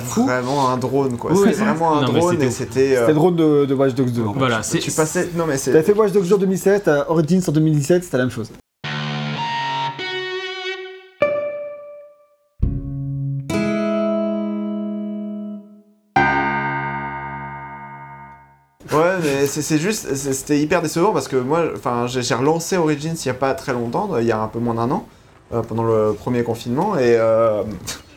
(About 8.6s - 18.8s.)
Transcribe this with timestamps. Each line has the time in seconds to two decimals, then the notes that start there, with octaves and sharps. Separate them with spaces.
8.84 D2
9.36 C#3 A#5
9.99 F#4
11.22 D5
12.63 C#3
13.50 G#3 E4
16.16 C#2 G5